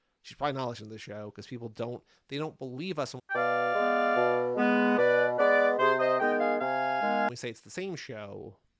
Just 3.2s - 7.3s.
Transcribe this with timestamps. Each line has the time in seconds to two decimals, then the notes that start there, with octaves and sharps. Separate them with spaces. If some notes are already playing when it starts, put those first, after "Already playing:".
3.29 G5
3.35 B2 D5 F5
3.75 G#3 B3
4.16 B2
4.57 G#3 B3
4.97 B2 B4 D5
5.38 G#3 B3 B4 D5
5.79 C3 G#4 C5
5.99 C5 D#5
6.19 D#3 G#3 B3 D#5 G5
6.40 F5 G#5
6.60 C3 F5 G#5
7.01 D#3 G#3 B3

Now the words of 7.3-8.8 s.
we say it's the same show.